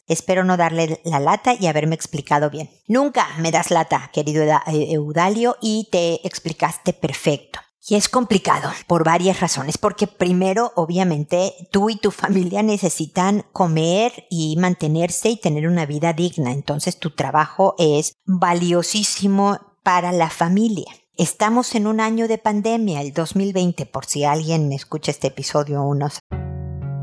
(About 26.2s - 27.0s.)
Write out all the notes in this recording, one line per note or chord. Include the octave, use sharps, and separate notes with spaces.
E2 C#3 F#3
C#3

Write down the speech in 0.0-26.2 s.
Espero no darle la lata y haberme explicado bien. Nunca me das lata, querido Eudalio, y te explicaste perfecto. Y es complicado por varias razones, porque primero, obviamente, tú y tu familia necesitan comer y mantenerse y tener una vida digna. Entonces tu trabajo es valiosísimo para la familia. Estamos en un año de pandemia, el 2020, por si alguien escucha este episodio unos